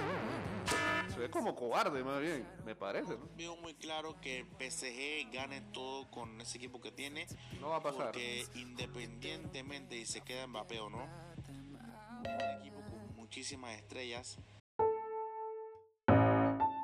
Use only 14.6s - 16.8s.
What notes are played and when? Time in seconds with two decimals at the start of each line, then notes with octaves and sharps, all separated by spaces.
14.79 A4
16.08 A1
16.60 A5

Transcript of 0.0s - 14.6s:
Eso es como cobarde, más bien, me parece. ¿no? Veo muy claro que PSG gane todo con ese equipo que tiene. No va a pasar. Porque independientemente si se queda Mbappé o no, un equipo con muchísimas estrellas,